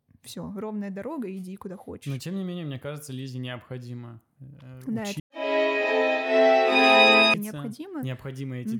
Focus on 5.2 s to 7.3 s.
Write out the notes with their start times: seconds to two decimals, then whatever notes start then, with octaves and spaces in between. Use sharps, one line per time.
5.36 C#4 E4 G#4 D#5
5.81 C4 E4 A4
6.25 C4 F#4 A4 E5
6.70 A3 C4 E4 G#4 D#6